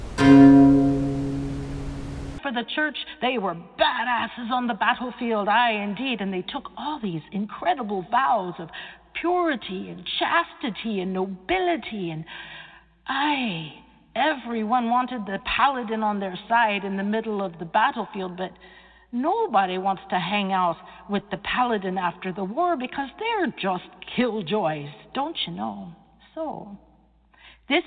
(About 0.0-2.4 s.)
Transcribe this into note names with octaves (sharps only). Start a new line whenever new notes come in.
C#3 F4 C5